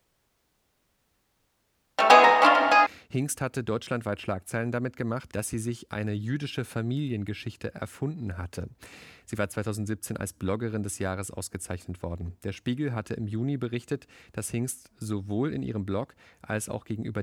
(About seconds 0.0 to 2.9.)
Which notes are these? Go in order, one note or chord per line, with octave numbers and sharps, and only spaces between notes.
G3 A3
E3 G#3 B3 G#4
A#5
C#4 D4 E4 F4
C3
G#4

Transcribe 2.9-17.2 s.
Hingst hatte deutschlandweit Schlagzeilen damit gemacht, dass sie sich eine jüdische Familiengeschichte erfunden hatte. Sie war 2017 als Bloggerin des Jahres ausgezeichnet worden. Der Spiegel hatte im Juni berichtet, dass Hingst sowohl in ihrem Blog als auch gegenüber